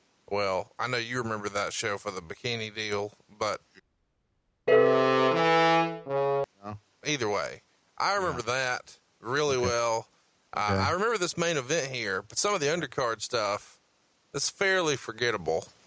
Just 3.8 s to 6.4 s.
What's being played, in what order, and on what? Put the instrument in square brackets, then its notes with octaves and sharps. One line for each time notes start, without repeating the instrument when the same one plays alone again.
[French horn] C3 [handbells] A4 B4 E5
[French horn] E3
C#3